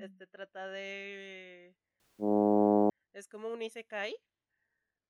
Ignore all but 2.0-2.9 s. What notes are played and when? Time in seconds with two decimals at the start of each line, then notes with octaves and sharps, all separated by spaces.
2.21 G#2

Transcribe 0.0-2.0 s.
Este trata de...